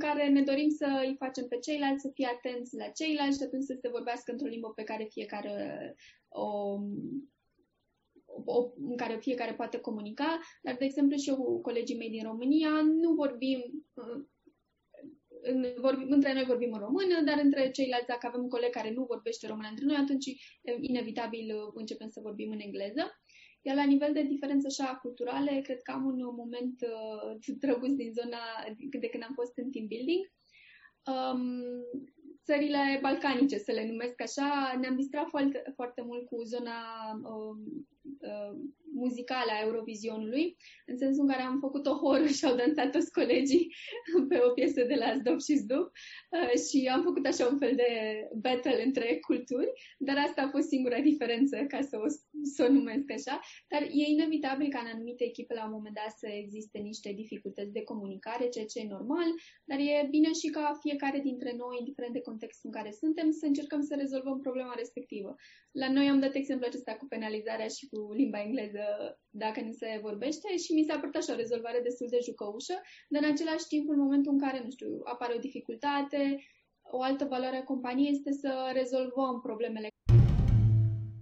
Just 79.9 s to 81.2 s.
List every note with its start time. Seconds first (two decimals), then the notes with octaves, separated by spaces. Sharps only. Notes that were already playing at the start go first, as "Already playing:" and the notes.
80.09 A#2
80.19 C#3
80.28 D#3
80.38 C3
80.48 A2